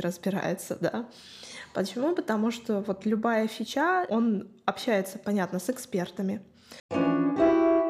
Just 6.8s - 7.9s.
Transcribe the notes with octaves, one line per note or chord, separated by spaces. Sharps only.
E3 F3 A3 C#4 D4
E4 F#4 G4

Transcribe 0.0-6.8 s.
разбирается, да. Почему? Потому что вот любая фича, он общается, понятно, с экспертами,